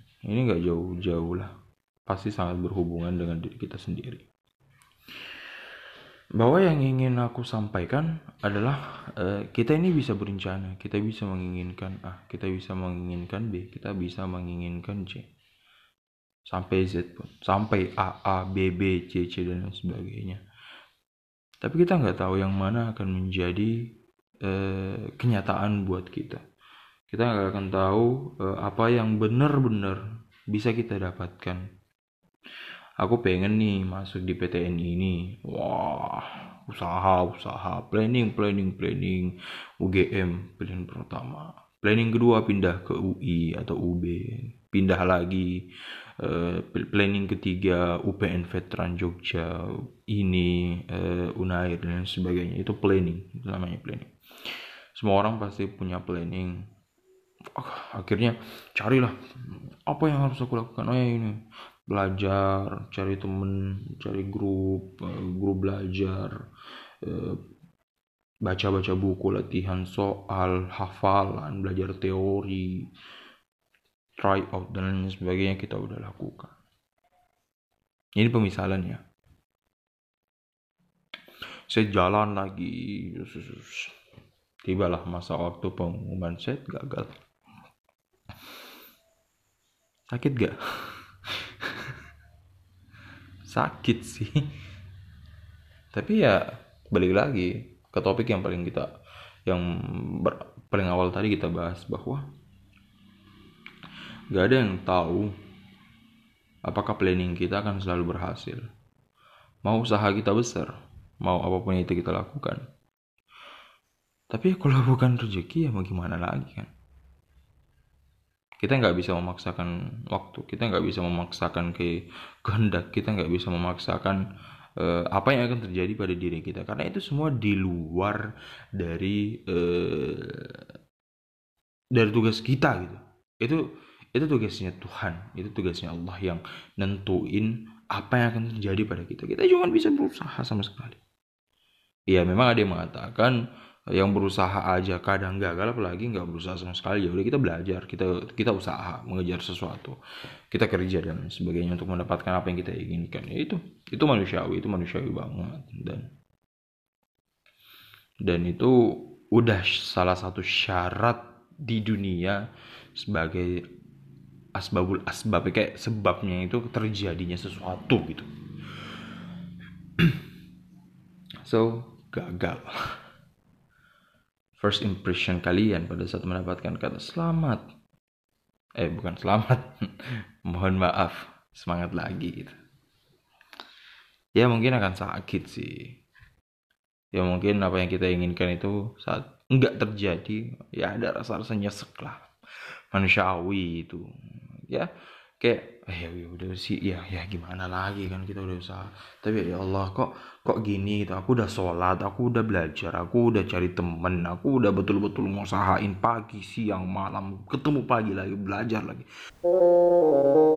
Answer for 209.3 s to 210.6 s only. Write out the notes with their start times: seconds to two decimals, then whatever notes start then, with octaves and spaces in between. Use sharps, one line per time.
209.44 F3
209.53 F#3
209.60 F3
209.90 F3
210.01 D#3
210.12 C#3
210.24 C#3
210.34 D#3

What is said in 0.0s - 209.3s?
Ini nggak jauh-jauh lah, pasti sangat berhubungan dengan diri kita sendiri bahwa yang ingin aku sampaikan adalah uh, kita ini bisa berencana, kita bisa menginginkan A, kita bisa menginginkan B, kita bisa menginginkan C, sampai Z pun, sampai A, A, B, B, C, C dan lain sebagainya. Tapi kita nggak tahu yang mana akan menjadi uh, kenyataan buat kita. Kita nggak akan tahu uh, apa yang benar-benar bisa kita dapatkan aku pengen nih masuk di PTN ini. Wah usaha usaha. Planning planning planning. UGM pilihan pertama. Planning kedua pindah ke UI atau UB pindah lagi uh, planning ketiga UPN Veteran Jogja ini uh, Unair dan sebagainya. Itu planning itu namanya planning. Semua orang pasti punya planning. Akhirnya carilah apa yang harus aku lakukan. Oh ya ini belajar cari temen cari grup eh, grup belajar eh, baca-baca buku latihan soal hafalan belajar teori try out dan lain sebagainya kita udah lakukan. Ini pemisalan ya. Saya jalan lagi. Tibalah masa waktu pengumuman. Set gagal. Sakit gak sakit sih. Tapi ya balik lagi ke topik yang paling kita yang ber, paling awal tadi kita bahas bahwa gak ada yang tahu apakah planning kita akan selalu berhasil. Mau usaha kita besar mau apa pun itu kita lakukan. Tapi kalau bukan rezeki ya mau gimana lagi kan kita nggak bisa memaksakan waktu kita nggak bisa memaksakan ke kehendak kita nggak bisa memaksakan uh, apa yang akan terjadi pada diri kita. Karena itu semua di luar dari uh, dari tugas kita gitu. Itu itu tugasnya Tuhan itu tugasnya Allah yang nentuin apa yang akan terjadi pada kita. Kita cuma bisa berusaha sama sekali. Ya memang ada yang mengatakan yang berusaha aja kadang gagal apalagi nggak berusaha sama sekali ya udah kita belajar kita kita usaha mengejar sesuatu kita kerja dan sebagainya untuk mendapatkan apa yang kita inginkan. Ya itu itu manusiawi itu manusiawi banget. Dan dan itu udah salah satu syarat di dunia sebagai asbabul asbab kayak sebabnya itu terjadinya sesuatu gitu. So gagal first impression kalian pada saat mendapatkan kata selamat. Eh bukan selamat. Mohon maaf. Semangat lagi gitu. Ya mungkin akan sakit sih. Ya mungkin apa yang kita inginkan itu saat enggak terjadi ya ada rasa-rasa nyesek lah. Manusiawi itu. Ya kayak eh ya, ya udah sih ya ya gimana lagi kan kita udah usaha. Tapi ya Allah kok kok gini gitu? Aku udah sholat aku udah belajar aku udah cari temen aku udah betul-betul ngusahain pagi siang malam ketemu pagi lagi belajar lagi.